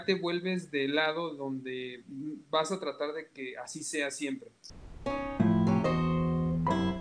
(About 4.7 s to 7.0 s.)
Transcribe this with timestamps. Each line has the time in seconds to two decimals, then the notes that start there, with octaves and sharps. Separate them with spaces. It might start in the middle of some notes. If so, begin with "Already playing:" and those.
5.06 C#4 D#4
5.40 A2 F3 E4
5.67 C3 C#4 G4
5.84 E2 F#4 C5 D#5
6.67 F#2 C3 E4 C5 B5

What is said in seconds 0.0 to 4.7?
te vuelves del lado donde vas a tratar de que así sea siempre,